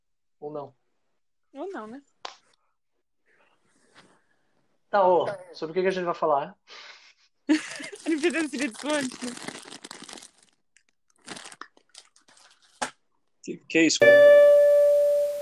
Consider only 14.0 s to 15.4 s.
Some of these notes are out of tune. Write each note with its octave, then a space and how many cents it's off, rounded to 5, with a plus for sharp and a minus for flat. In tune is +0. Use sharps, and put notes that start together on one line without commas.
D5 -20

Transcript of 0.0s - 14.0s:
Ou não. Ou não, né? Tá, ô, sobre o que que a gente vai falar? Aniversário de? Que, que é isso?